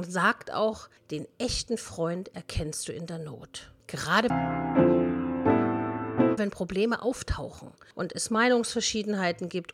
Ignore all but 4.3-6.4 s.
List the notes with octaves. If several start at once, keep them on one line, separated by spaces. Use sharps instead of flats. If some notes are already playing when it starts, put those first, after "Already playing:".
Already playing: D2 C3 E3 F5
F2 D3 F3 C4 E4
A2 G3 B3 E4 A4
B2 A3 C4 E4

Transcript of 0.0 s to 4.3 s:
sagt auch, den echten Freund erkennst du in der Not. Gerade